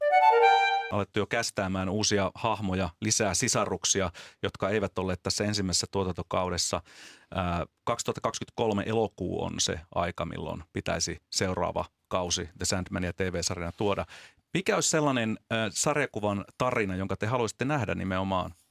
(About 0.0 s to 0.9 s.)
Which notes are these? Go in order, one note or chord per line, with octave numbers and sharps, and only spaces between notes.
D5
F#5
A5
A#4
G5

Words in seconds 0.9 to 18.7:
alettu jo kästäämään uusia hahmoja, lisää sisaruksia, jotka eivät olleet tässä ensimmäisessä tuotantokaudessa. 2023 elokuu on se aika, milloin pitäisi seuraava kausi The Sandmania TV-sarjana tuoda. Mikä olisi sellainen sarjakuvan tarina, jonka te haluaisitte nähdä nimenomaan